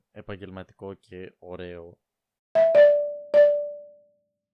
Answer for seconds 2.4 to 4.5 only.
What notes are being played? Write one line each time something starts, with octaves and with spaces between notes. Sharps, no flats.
E5
D5
D5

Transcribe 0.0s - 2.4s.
επαγγελματικό και ωραίο